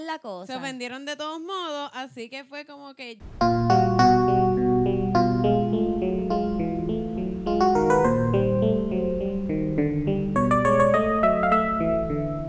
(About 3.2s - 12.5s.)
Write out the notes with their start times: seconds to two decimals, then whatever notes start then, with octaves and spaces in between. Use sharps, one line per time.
3.41 A#2 F4
3.70 G3 F#4
3.99 B2 F#4
4.28 G3
4.57 B2
4.86 G3
5.15 B2 F4
5.44 G#3
5.73 A3
6.02 F#3
6.30 G#3 F4
6.59 E3
6.89 A3
7.17 F#3
7.46 G#3 F4
7.60 F#4
7.75 D#3 A#4
7.90 B4
8.04 A#2 C5
8.34 G3
8.62 A3
8.91 F#3
9.20 G3
9.49 D#3
9.78 D3
10.07 G3
10.36 B2 C#5
10.51 D5
10.65 G#3 C#5
10.80 C#5
10.94 A3 D#5
11.23 F#3 E5
11.43 F5
11.52 A3 E5
11.80 E3
12.10 D3